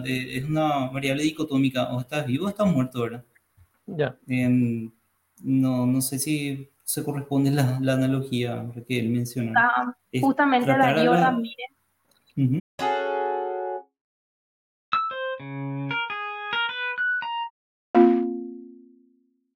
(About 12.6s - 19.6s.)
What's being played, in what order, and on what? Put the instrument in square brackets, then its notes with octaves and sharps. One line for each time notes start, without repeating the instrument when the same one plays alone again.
[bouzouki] C#4 F#4 G#4 A4
[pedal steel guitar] E6
C5
C#3
A#4
G#4
A#4
B4
F#6
A#5
[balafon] A#3 C4 F4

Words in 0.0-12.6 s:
Eh, es una variable dicotómica, o estás vivo o estás muerto, ¿verdad? Ya. Em, no, no sé si se corresponde la, la analogía que él menciona. Ah, justamente Darío Ramírez.